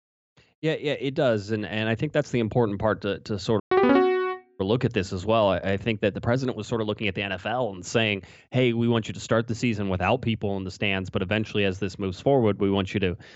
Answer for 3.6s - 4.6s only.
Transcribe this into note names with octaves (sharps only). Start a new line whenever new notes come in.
F#4
G4
B3
C#4
F#4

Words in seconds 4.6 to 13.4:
of look at this as well. I, I think that the president was sort of looking at the NFL and saying, "Hey, we want you to start the season without people in the stands, but eventually, as this moves forward, we want you to,